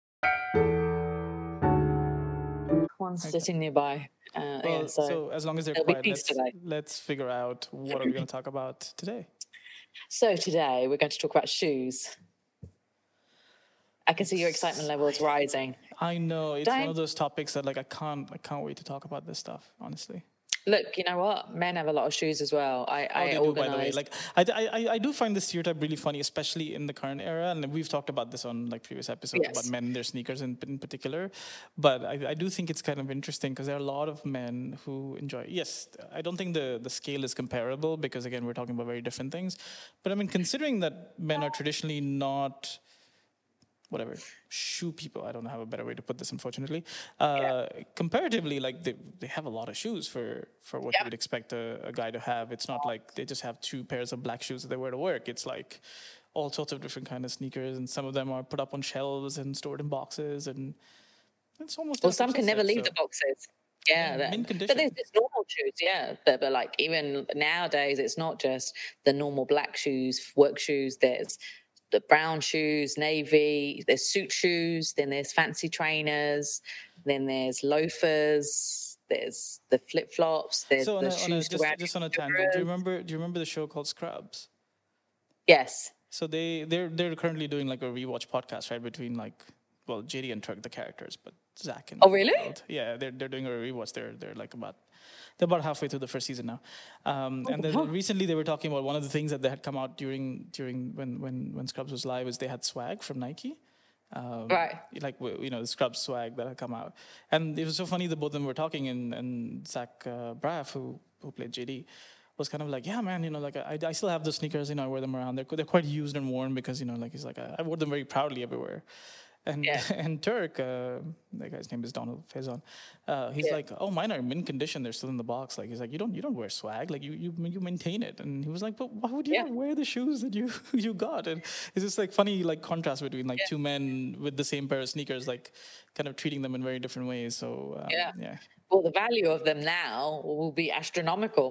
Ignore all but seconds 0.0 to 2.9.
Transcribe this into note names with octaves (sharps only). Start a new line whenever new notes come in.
F#5 F6 G6 B6 C#7 D7
E2 A4
D2 G#2 C#4 F#4 A5
D#3 E3 D5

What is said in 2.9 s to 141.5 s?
One's sitting nearby. Uh, Well, yeah, so, so as long as they're quiet, let's, let's figure out what are we going to talk about today. So today we're going to talk about shoes. I can see your excitement levels rising. I know it's one Don't- of those topics that like I can't I can't wait to talk about this stuff. Honestly, Look, you know what? Men have a lot of shoes as well. I, How I do, by the way. Like I, I, I do find this stereotype really funny, especially in the current era. And we've talked about this on like previous episodes Yes. about men and their sneakers in, in particular. But I, I do think it's kind of interesting because there are a lot of men who enjoy. Yes, I don't think the the scale is comparable because again we're talking about very different things. But I mean, considering that men are traditionally not whatever shoe people i don't have a better way to put this unfortunately uh comparatively like they, they have a lot of shoes for for what you would expect a, a guy to have it's not like they just have two pairs of black shoes that they wear to work it's like all sorts of different kind of sneakers and some of them are put up on shelves and stored in boxes and it's almost well, some can never leave so. the boxes. Yeah, that- but there's just normal shoes. Yeah, but, but like even nowadays, it's not just the normal black shoes, work shoes. There's the brown shoes, navy. There's suit shoes. Then there's fancy trainers. Then there's loafers. There's the flip flops. There's so on the a, on a, shoes to just, wear. just on a tangent do you remember do you remember the show called scrubs Yes. So they they're they're currently doing like a rewatch podcast right between like well JD and Turk the characters but Zach and Oh, really? Yeah they're they're doing a rewatch they're they're like about they're about halfway through the first season now um, and then recently they were talking about one of the things that they had come out during during when when when Scrubs was live is they had swag from Nike um, Right. like you know the Scrubs swag that had come out, and it was so funny that both of them were talking, and and Zach uh, Braff who who played JD was kind of like, yeah, man, you know, like I, I still have those sneakers, you know, I wear them around. They're they're quite used and worn because you know, like he's like I, I wore them very proudly everywhere. And Yeah. and Turk, uh, that guy's name is Donald Faison. Uh, he's Yeah. like, oh, mine are in mint condition. They're still in the box. Like he's like, you don't you don't wear swag. Like you you you maintain it. And he was like, but why would you Yeah. wear the shoes that you you got? And it's just like funny like contrast between like two men with the same pair of sneakers, like kind of treating them in very different ways. So um, Yeah. Well, the value of them now will be astronomical.